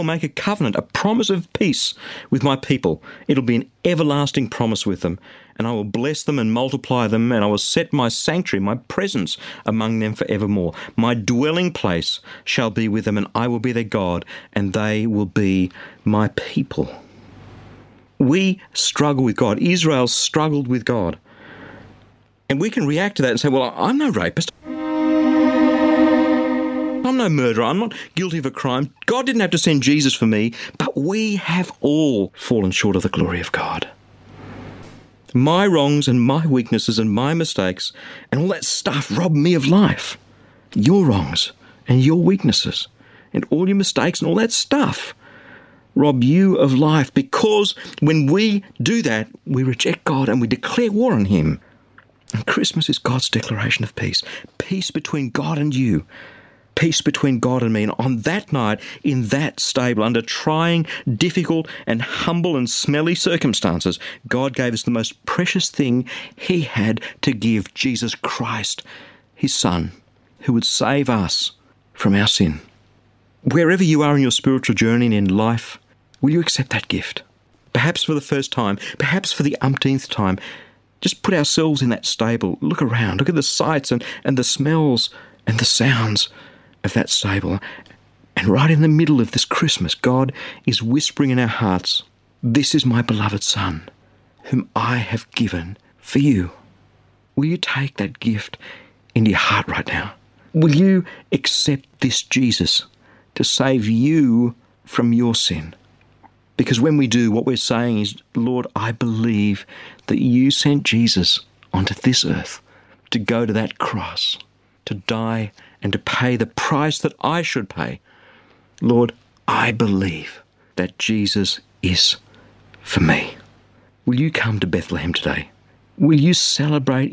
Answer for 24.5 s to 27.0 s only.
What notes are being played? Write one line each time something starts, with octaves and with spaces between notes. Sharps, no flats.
C4 D#4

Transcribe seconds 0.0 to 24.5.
make a covenant, a promise of peace with my people. It'll be an everlasting promise with them, and I will bless them and multiply them, and I will set my sanctuary, my presence among them forevermore. My dwelling place shall be with them, and I will be their God, and they will be my people. We struggle with God. Israel struggled with God. And we can react to that and say, well, I'm no rapist,